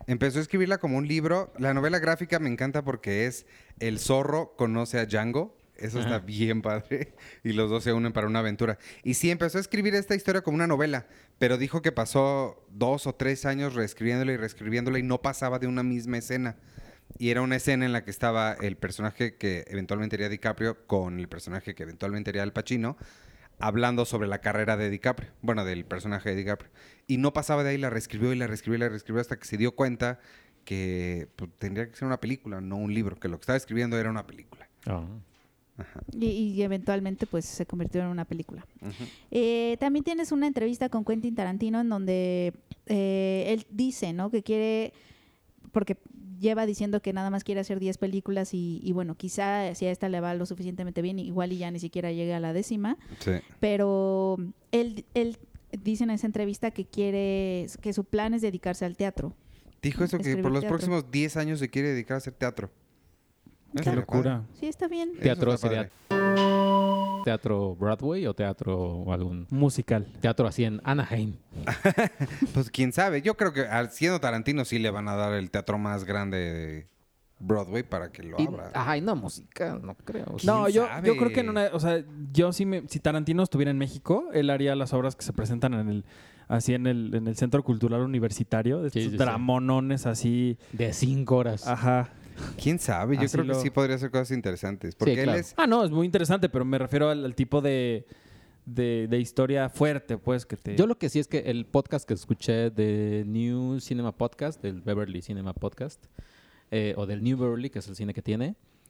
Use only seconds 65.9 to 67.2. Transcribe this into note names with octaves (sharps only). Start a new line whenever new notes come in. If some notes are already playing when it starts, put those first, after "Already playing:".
G3
B5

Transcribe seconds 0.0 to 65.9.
Empezó a escribirla como un libro. La novela gráfica me encanta porque es El zorro conoce a Django. Eso está bien padre. Y los dos se unen para una aventura. Y sí, empezó a escribir esta historia como una novela, pero dijo que pasó dos o tres años reescribiéndola y reescribiéndola y no pasaba de una misma escena. Y era una escena en la que estaba el personaje que eventualmente haría DiCaprio con el personaje que eventualmente haría Al Pacino, hablando sobre la carrera de DiCaprio, bueno, del personaje de DiCaprio. Y no pasaba de ahí, la reescribió y la reescribió y la reescribió hasta que se dio cuenta que pues, tendría que ser una película, no un libro, que lo que estaba escribiendo era una película. Ah. Y, y eventualmente pues se convirtió en una película. Eh, también tienes una entrevista con Quentin Tarantino en donde eh, él dice, ¿no? Que quiere, porque lleva diciendo que nada más quiere hacer 10 películas y, y bueno, quizá si a esta le va lo suficientemente bien, igual y ya ni siquiera llegue a la décima, Sí. pero él, él dice en esa entrevista que quiere, que su plan es dedicarse al teatro. Dijo eso que por los teatro. próximos 10 años se quiere dedicar a hacer teatro. Qué locura. Sí, está bien. ¿Teatro está sería padre.